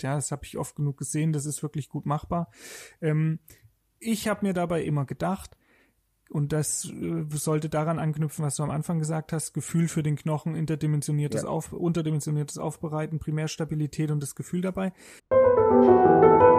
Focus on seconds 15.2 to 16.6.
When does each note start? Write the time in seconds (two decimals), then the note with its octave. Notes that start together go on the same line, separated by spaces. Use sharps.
15.31 C5
15.44 B4
15.57 A4
15.70 B3 G4
15.88 F#4
16.05 E3 G4
16.23 A4
16.40 B4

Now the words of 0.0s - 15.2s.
Ja, das habe ich oft genug gesehen. Das ist wirklich gut machbar. Ähm, ich habe mir dabei immer gedacht, und das äh, sollte daran anknüpfen, was du am Anfang gesagt hast, Gefühl für den Knochen, interdimensioniertes ja. Auf, unterdimensioniertes Aufbereiten, Primärstabilität und das Gefühl dabei.